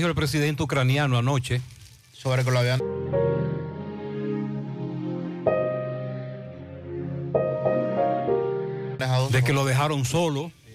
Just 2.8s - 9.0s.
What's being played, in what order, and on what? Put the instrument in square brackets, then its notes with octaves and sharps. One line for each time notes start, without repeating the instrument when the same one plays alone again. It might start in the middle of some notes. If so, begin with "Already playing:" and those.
Already playing: [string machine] F2 C3 D#3 G3 C4 [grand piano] G4 A#4
[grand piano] A#4 C#5
[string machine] C#3 G#3 D#4 G#4
C3 F3 C4 D#4
[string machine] C3 G3 C4 [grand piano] C5 D#5
[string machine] F2 C#3 F3
[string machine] C3 G3 A#3 D#4 A#4 [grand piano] C5 D#5
[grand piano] C5 D#5
C#5 F5
[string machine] C3 D#3 G3 [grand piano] G4 A#4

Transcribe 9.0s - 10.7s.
dejado De solo. que lo dejaron solo